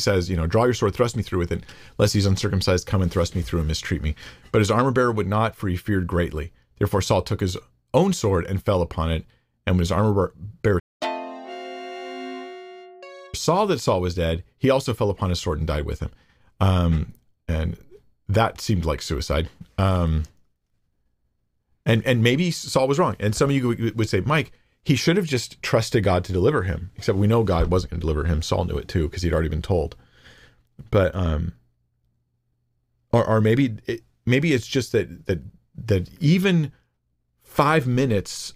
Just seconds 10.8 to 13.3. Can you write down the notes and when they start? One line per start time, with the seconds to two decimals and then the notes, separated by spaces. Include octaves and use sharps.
11.02 A3 C4 F4 D#5
11.44 F#4 F5
13.02 C#5